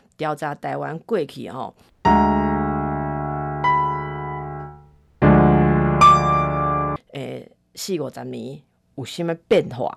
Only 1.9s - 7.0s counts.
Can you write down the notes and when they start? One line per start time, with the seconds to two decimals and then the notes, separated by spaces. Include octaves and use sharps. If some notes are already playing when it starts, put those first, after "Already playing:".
2.05 D2 D3 G#3 A#5
3.64 B5
5.22 D2 D3 F3 G#3 D4
6.01 D6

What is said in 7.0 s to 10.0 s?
诶四五十年有啥物变化？